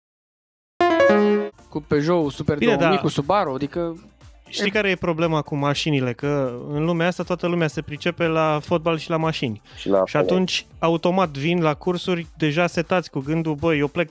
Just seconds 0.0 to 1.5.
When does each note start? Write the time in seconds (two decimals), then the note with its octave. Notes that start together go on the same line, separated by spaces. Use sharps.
0.81 F4
0.90 E4
1.00 C#5
1.09 G#3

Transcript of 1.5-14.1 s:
cu Peugeot Super Bine, 2000, da. cu Subaru, adică Știi care e problema cu mașinile? Că în lumea asta toată lumea se pricepe la fotbal și la mașini. Și, la și atunci automat vin la cursuri deja setați cu gândul, băi, eu plec